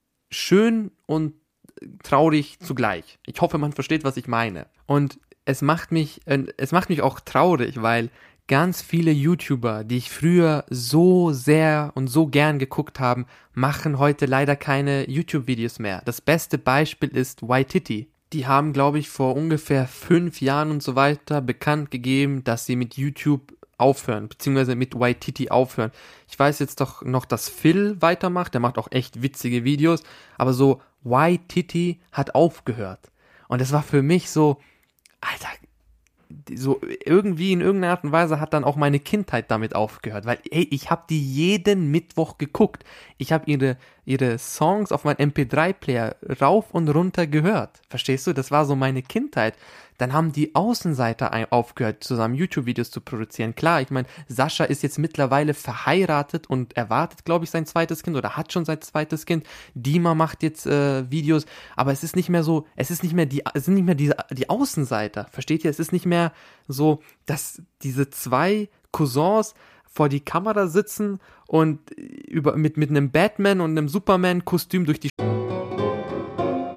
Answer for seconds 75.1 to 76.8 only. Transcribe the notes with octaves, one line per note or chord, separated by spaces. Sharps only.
A2 E3 G3 F#4
B2 F#3
F#4
F#2 D3 F3 G#3 G4
E2 C#3 F#3
F2 C3 D#3 F#3 F4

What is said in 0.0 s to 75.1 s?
schön und traurig zugleich. Ich hoffe, man versteht, was ich meine. Und es macht mich, äh, es macht mich auch traurig, weil ganz viele YouTuber, die ich früher so sehr und so gern geguckt haben, machen heute leider keine YouTube-Videos mehr. Das beste Beispiel ist Waititi. Die haben, glaube ich, vor ungefähr fünf Jahren und so weiter bekannt gegeben, dass sie mit YouTube aufhören, beziehungsweise mit Waititi aufhören. Ich weiß jetzt doch noch, dass Phil weitermacht, der macht auch echt witzige Videos, aber so Waititi hat aufgehört. Und es war für mich so, Alter, so irgendwie in irgendeiner Art und Weise hat dann auch meine Kindheit damit aufgehört, weil ey, ich habe die jeden Mittwoch geguckt. Ich habe ihre ihre Songs auf meinem MP3 Player rauf und runter gehört. Verstehst du? Das war so meine Kindheit dann haben die Außenseiter aufgehört, zusammen YouTube-Videos zu produzieren. Klar, ich meine, Sascha ist jetzt mittlerweile verheiratet und erwartet, glaube ich, sein zweites Kind oder hat schon sein zweites Kind. Dima macht jetzt äh, Videos, aber es ist nicht mehr so, es ist nicht mehr die, es sind nicht mehr die, die Außenseiter. Versteht ihr? Es ist nicht mehr so, dass diese zwei Cousins vor die Kamera sitzen und über, mit, mit einem Batman und einem Superman-Kostüm durch die